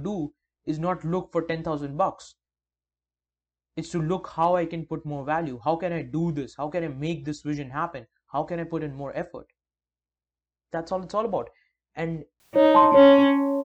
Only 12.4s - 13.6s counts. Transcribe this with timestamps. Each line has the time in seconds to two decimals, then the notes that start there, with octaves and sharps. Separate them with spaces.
12.55 D#4 C#5
12.75 A5 C6
12.94 C#4 C#5